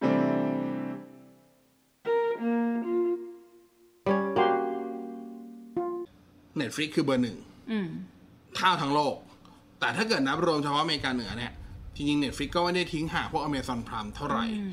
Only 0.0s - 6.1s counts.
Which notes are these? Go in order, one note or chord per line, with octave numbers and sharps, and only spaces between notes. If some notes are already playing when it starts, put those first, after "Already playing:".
C3 E3 G3 A3 C4 D4
A#4
A#3
F4
G3 C#4 C#5
A#3 F#4 G4 C6
F4